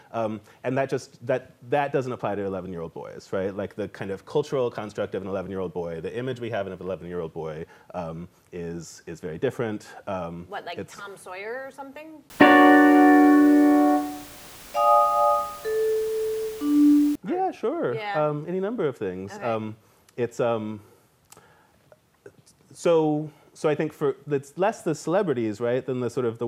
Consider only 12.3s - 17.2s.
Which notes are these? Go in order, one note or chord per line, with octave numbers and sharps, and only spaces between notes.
D4 F#4 A#4 C#5 D5
D5 F5 G#5 D#6
A4
D4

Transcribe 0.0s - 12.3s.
Um, and that just that that doesn't apply to 11 year old boys right? Like the kind of cultural construct of an 11 year old boy the image we have of an 11 year old boy um, is is very different um, What, like Tom Sawyer or something?